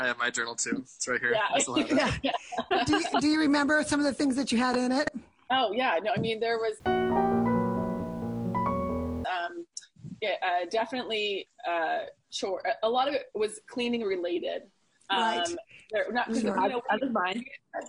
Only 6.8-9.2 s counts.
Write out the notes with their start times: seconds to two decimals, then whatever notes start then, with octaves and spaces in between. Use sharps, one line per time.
6.86 A#1 F#4 F#5
7.09 A#1 A#5
7.16 G4 G5
7.32 A#2
7.46 B4 B5
7.53 F#3
7.76 A#1
7.99 A#1
8.22 A#2
8.44 F#3
8.55 B5
8.66 E1 C#5 C#6
8.89 E1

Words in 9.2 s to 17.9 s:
um, yeah, uh, definitely uh, sure. A lot of it was cleaning related. Um, Right. there, not, Sure. you know, I was mine.